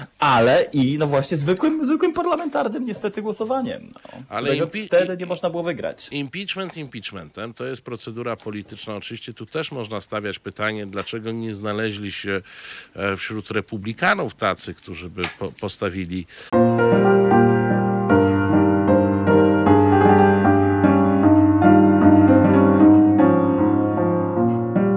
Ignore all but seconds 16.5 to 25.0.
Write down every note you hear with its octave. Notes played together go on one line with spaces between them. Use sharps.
A#2 C5
A#4
G3
G4
A#2 G4
G3
G2 A#4
D#3 G3
G2 C5
D#3 G3 A#4
G2 G#4
G4
G#4
G3 G4
G4
G2 G4
G3 C#4
G2 D#4
D#3 G3 F4
G2 D#4
C4
D#3 G3
C#4
G#2 D#4
F3 C#4
G#2
F3
A#2
G3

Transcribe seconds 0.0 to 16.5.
ale i no właśnie zwykłym, zwykłym parlamentarnym niestety głosowaniem. No, ale wtedy nie można było wygrać. Impeachment impeachmentem to jest procedura polityczna. Oczywiście tu też można stawiać pytanie, dlaczego nie znaleźli się e, wśród republikanów tacy, którzy by po, postawili